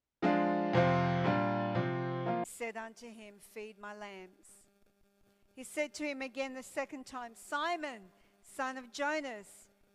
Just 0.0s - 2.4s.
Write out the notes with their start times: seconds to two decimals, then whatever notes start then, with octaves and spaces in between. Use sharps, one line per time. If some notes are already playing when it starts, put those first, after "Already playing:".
0.22 F3 G#3 D4 F4
0.73 F2 C3 F3 C4 F4
1.24 A#2 G3 D4 F4
1.75 C3 F3 C4
2.26 F3 A#3 F4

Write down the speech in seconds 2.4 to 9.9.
said unto him, Feed my lambs. He said to him again the second time, Simon, son of Jonas,